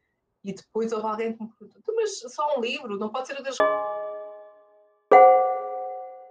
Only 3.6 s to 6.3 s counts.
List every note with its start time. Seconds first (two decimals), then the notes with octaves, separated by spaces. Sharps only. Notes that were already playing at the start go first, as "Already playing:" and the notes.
Already playing: G#4 D#5 G#5 C6
5.11 G#4 C5 F#5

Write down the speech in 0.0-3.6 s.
E depois houve alguém que me perguntou, mas só um livro, não pode ser outras